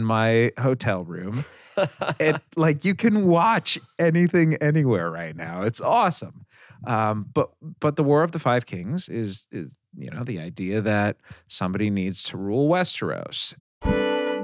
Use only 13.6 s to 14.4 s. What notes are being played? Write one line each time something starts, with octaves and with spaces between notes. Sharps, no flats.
G3 C4 D4 A4 B4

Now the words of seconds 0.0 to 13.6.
my hotel room. and like you can watch anything anywhere right now. It's awesome. Um, but but the War of the Five Kings is is you know the idea that somebody needs to rule Westeros